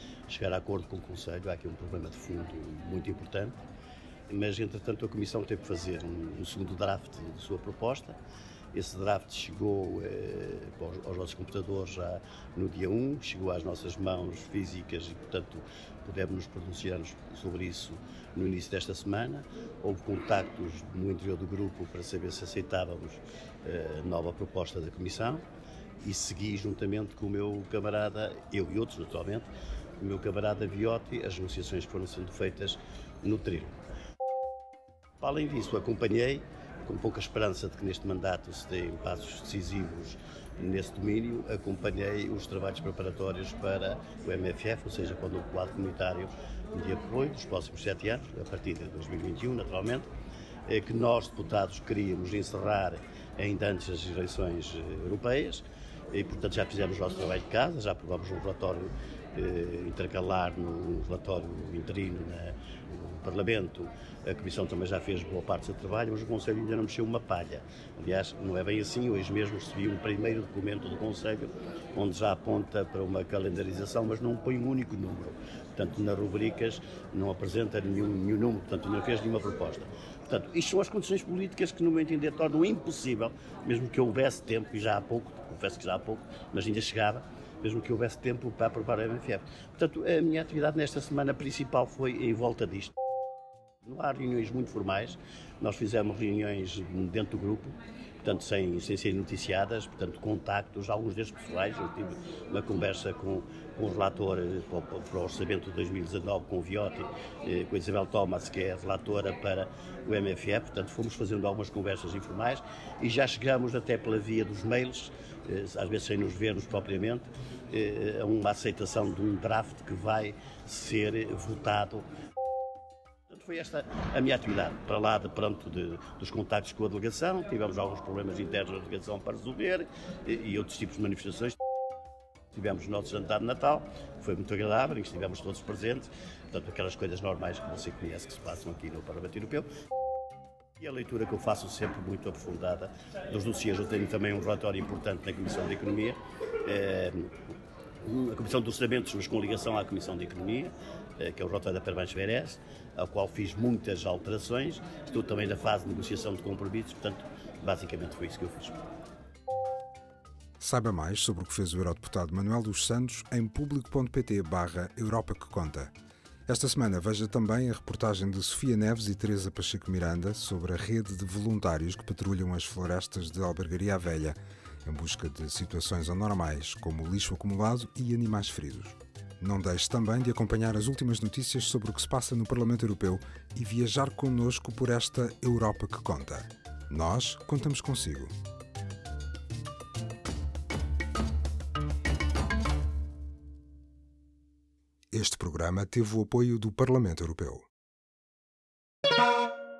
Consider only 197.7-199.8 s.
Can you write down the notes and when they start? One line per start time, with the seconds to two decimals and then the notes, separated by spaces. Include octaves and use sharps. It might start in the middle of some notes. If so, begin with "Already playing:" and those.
199.04 C#5
199.11 A#4
199.18 A#3